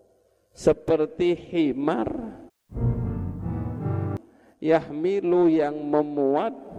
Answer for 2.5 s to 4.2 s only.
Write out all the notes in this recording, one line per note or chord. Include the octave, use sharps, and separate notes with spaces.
F1 A#1 B2 A#3
F#2 D3
D#2 G#2 B2 E3 B3
G2 B2 D3 E3 G3